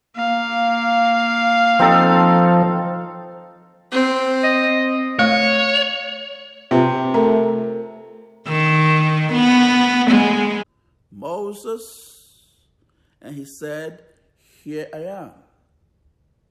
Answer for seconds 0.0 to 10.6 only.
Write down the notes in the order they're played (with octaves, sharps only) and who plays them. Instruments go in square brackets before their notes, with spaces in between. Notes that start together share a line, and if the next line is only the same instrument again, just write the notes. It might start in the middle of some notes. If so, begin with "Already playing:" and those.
[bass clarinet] A#3 [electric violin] F5
[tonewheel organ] F3 [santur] C4 D#4 A4
[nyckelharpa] C4
[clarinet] D#5
[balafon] A3 [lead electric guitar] C#5
[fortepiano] C3 [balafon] F4 B4
[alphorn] A3 [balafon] A#4 A#5
[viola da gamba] D#3
B3
G#3